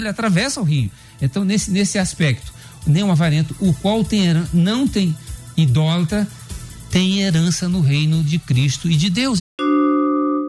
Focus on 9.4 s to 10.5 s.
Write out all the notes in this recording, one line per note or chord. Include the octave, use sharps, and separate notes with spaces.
D4 F#4 C5 D6 D#6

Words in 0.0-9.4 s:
que ele atravessa o rio. Então, nesse, nesse aspecto, nem um avarento, o qual tem não tem idólatra, tem herança no reino de Cristo e de Deus.